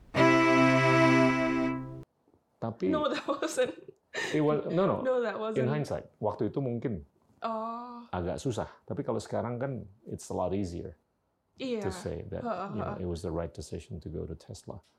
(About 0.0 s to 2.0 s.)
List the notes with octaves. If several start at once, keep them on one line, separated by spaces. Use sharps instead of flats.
C3 C4 E4